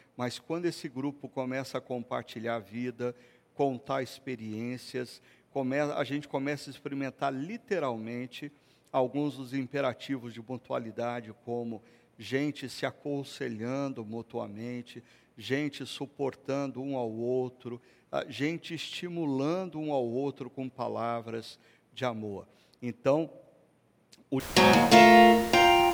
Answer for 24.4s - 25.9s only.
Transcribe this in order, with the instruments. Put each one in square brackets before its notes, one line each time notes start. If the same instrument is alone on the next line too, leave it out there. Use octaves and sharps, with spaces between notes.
[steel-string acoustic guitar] G#2 B2 F#3
D#2
A3 F4 A#4 E5
F4 G5 A#5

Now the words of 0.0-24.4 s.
mas quando esse grupo começa a compartilhar a vida, contar experiências, a gente começa a experimentar literalmente alguns dos imperativos de mutualidade, como gente se aconselhando mutuamente, gente suportando um ao outro, gente estimulando um ao outro com palavras de amor. Então, o